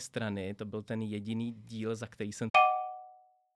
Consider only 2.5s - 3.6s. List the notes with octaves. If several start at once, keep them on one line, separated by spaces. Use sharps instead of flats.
D#5 F#5 G5 D6 D#7 G7